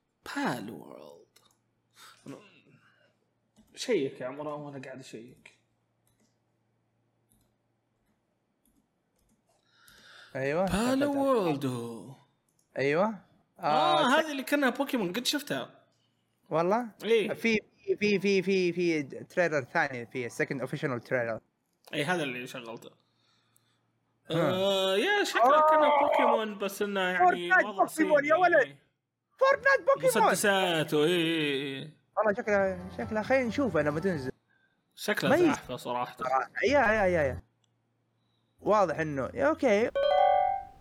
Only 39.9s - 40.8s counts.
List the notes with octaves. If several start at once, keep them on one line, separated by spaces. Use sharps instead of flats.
C#5
D5
F#5
G5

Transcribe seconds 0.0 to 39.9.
Palworld check يا عمران وأنا قاعد أشيك. أيوه. Palworld أيوه. آه آه هذه اللي كانها بوكيمون قد شفتها. والله؟ إيه. في في في في في trailer ثاني في ال second official trailer اي هذا اللي شغلته. آه يا شكلها كانها بوكيمون بس إنه يعني Fortnite بوكيمون يا. ولد. Fortnite بوكيمون مسدسات وايه والله شكلها شكلها خلينا نشوفها لما تنزل. شكلها زاحفه صراحة. يا يا يا يا. واضح إنه يا أوكي